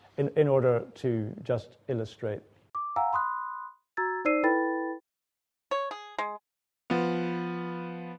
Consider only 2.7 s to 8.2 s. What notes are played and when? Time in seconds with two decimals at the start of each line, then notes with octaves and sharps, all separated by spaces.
2.75 D6
2.96 F5 F#5 G#5 A#5 E6
3.13 B5 C6 D#6 F#6
3.97 F#4 A#5 E6 G#6 A6
4.25 D#4 C5 D5 E6 C7 D#7
4.43 E4 A4 B4 G5 B5 A6
5.71 C#5
5.91 G#4
6.18 G#3
6.90 F3 B3